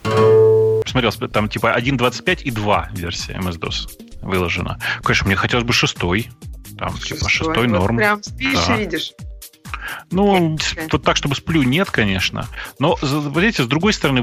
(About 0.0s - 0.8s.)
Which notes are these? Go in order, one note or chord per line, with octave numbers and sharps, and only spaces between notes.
A2
B2
A2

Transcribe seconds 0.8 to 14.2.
посмотрел, там типа 1.25 и 2 версии MS-DOS выложена. Конечно, мне хотелось бы шестой. Там, шестой. типа, шестой норм. Прям спишь да. видишь. Ну, тут так, чтобы сплю, нет, конечно. Но, видите, с другой стороны,